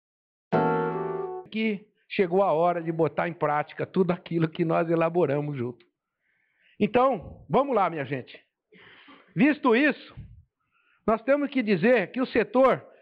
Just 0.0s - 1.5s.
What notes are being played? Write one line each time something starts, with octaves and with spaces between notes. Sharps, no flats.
E2 A#3 C#4 F#4 A4 A#4
G4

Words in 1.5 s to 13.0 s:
que chegou a hora de botar em prática tudo aquilo que nós elaboramos junto. Então, vamos lá, minha gente. Visto isso, nós temos que dizer que o setor